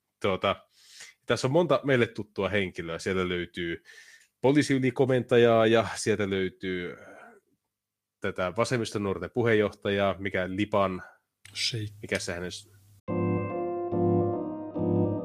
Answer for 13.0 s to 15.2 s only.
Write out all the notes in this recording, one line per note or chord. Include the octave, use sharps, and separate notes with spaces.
G#2 F3 B3 D4 C5
F4
G#2 F3 B3 D4 F4
D#4
G#2 F3 B3 D4 D#4
D#4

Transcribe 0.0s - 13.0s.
Tuota, tässä on monta meille tuttua henkilöä. Siellä löytyy poliisiylikomentaja ja sieltä löytyy tätä vasemmistonuorten puheenjohtajaa, mikä Lipan, Sheik. mikä se hänen,